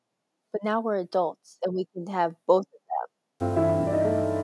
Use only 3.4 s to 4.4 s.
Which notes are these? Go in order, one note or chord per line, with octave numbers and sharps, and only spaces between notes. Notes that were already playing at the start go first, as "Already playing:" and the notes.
Already playing: G2 A3 C4 E4 F4 F5
E3 E4 E5
G2
D5
D#4 D#5
A3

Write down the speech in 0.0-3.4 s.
But now we're adults, and we can have both of them.